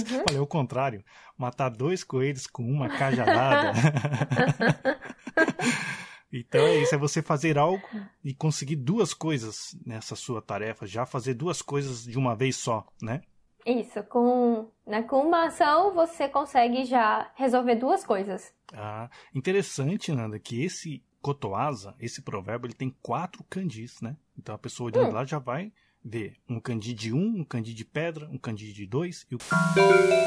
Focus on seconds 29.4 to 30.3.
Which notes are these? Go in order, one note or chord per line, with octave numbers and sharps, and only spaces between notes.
E3 F#3 F6
G4 D5 F5 B5
F#4 F6 D7
E5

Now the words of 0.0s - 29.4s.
falei o contrário. Matar dois coelhos com uma cajadada. Então é isso, é você fazer algo e conseguir duas coisas nessa sua tarefa, já fazer duas coisas de uma vez só, né? Isso, com, né, com uma ação você consegue já resolver duas coisas. Ah, interessante, Nanda, que esse kotoasa, esse provérbio, ele tem quatro kanjis, né? Então a pessoa olhando lá já vai ver um kanji de um, um kanji de pedra, um kanji de dois e o